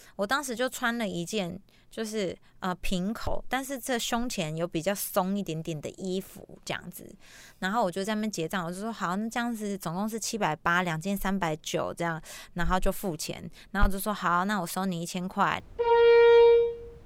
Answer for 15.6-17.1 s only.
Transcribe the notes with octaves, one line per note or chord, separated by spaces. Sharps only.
A#4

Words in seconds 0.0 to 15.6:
我当时就穿了一件就是呃平口，但是这胸前有比较松一点点的衣服这样子。然后我就在那边结账，我就说好，那这样子总共是七百八，两件三百九这样，然后就付钱。然后就说好，那我收你一千块。